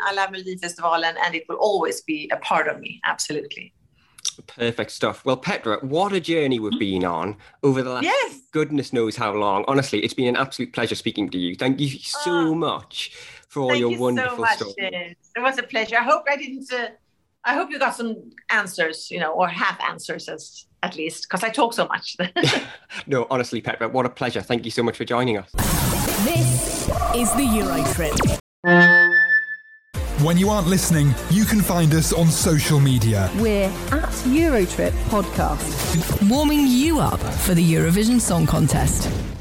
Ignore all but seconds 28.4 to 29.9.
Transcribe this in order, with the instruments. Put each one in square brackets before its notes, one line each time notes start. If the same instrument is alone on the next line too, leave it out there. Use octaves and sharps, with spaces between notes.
[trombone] F3 [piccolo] A6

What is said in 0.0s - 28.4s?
I love Melody Festival, and, and it will always be a part of me. Absolutely. Perfect stuff. Well, Petra, what a journey we've been on over the last Yes. goodness knows how long. Honestly, it's been an absolute pleasure speaking to you. Thank you so much for all. Your you wonderful so much. stuff. It was a pleasure. I hope I didn't. Uh, I hope you got some answers, you know, or half answers as, at least, because I talk so much. No, honestly, Petra, what a pleasure. Thank you so much for joining us. This is the Euro Trip.